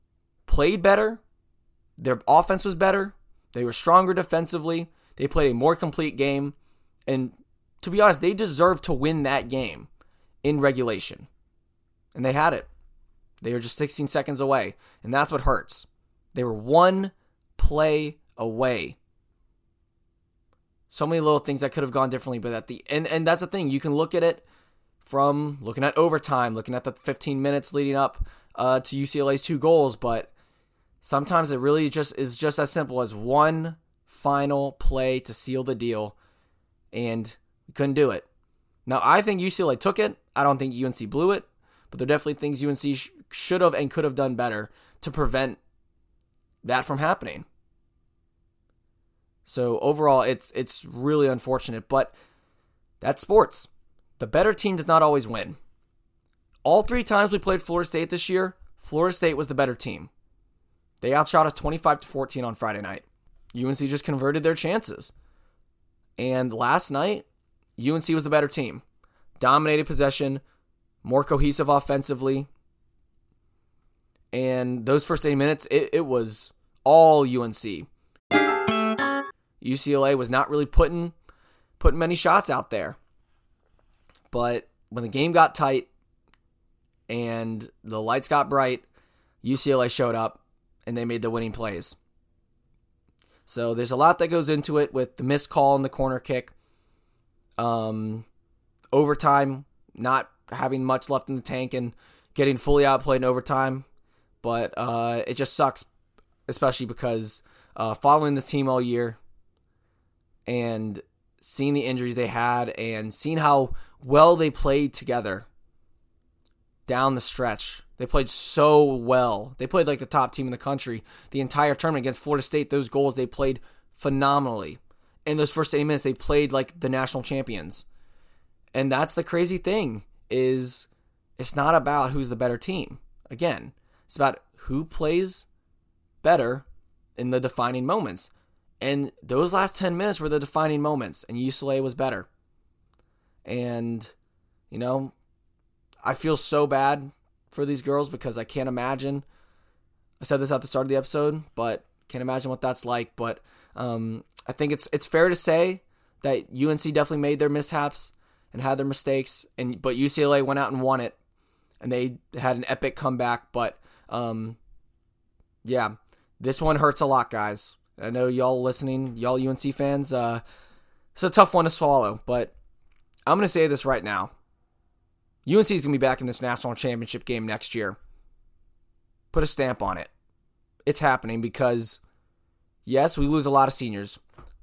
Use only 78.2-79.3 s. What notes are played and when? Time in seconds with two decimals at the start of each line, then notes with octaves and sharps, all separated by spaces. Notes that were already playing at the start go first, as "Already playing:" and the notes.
78.31 D4 D#4 G4 G#4 F5 F6
78.47 A5 E6
78.68 A3 E5
78.99 C#4 C#6 G#6 A6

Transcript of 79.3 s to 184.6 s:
UCLA was not really putting putting many shots out there. But when the game got tight and the lights got bright, UCLA showed up and they made the winning plays. So there's a lot that goes into it with the missed call and the corner kick. Um, overtime, not having much left in the tank and getting fully outplayed in overtime but uh, it just sucks, especially because uh, following this team all year and seeing the injuries they had and seeing how well they played together down the stretch. They played so well. They played like the top team in the country the entire tournament against Florida State. Those goals they played phenomenally. In those first eight minutes, they played like the national champions. And that's the crazy thing is it's not about who's the better team. Again, it's about who plays better in the defining moments. And those last 10 minutes were the defining moments, and UCLA was better. And, you know, I feel so bad for these girls because I can't imagine. I said this at the start of the episode, but can't imagine what that's like. But um, I think it's it's fair to say that UNC definitely made their mishaps and had their mistakes, and but UCLA went out and won it, and they had an epic comeback. But um, yeah, this one hurts a lot, guys. I know y'all listening, y'all UNC fans. Uh, it's a tough one to swallow, but I'm gonna say this right now. UNC is gonna be back in this national championship game next year. Put a stamp on it. It's happening because, yes, we lose a lot of seniors.